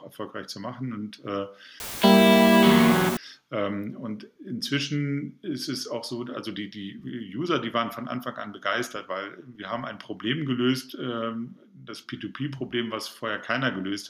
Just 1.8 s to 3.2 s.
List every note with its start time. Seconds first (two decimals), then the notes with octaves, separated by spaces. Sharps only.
2.03 G3 A#3 E4
2.64 E2 F#3